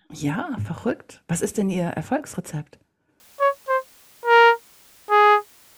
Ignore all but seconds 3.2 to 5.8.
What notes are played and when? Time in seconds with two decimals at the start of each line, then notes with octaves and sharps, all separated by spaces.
3.40 C#5
3.69 C5
4.26 A#4
5.10 G#4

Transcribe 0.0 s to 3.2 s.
Ja, verrückt. Was ist denn ihr Erfolgsrezept?